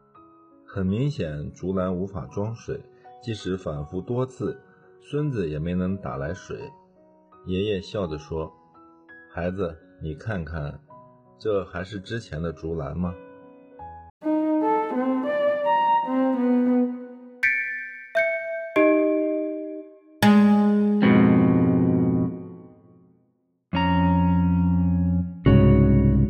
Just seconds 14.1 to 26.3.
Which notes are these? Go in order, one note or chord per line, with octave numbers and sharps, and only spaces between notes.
D#4
A4
C4
D5
A#5
C4
B3
G6 A6 B6 C#7 D7
E5 G6 C#7
D#4 G4 D#5 D7
G#3
F2 G#2 B2
F2 C#4 A#5
C2 G#2 C#3 F#4 C#5